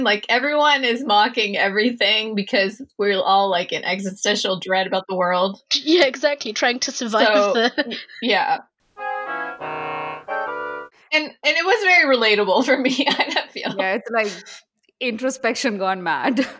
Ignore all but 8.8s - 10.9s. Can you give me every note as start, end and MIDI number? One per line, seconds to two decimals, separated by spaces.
8.98 9.22 60
8.98 9.22 68
9.26 9.49 53
9.26 9.49 59
9.26 9.49 61
9.26 9.49 64
9.59 10.16 37
9.59 10.16 42
9.59 10.16 47
9.59 10.16 51
10.28 10.44 56
10.28 10.44 62
10.28 10.44 69
10.28 10.44 73
10.28 10.44 79
10.46 10.81 38
10.46 10.81 71
10.46 10.81 86
10.46 10.81 89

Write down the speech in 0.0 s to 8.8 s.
Like everyone is mocking everything because we're all like in existential dread about the world. Yeah exactly. Trying to survive so, the yeah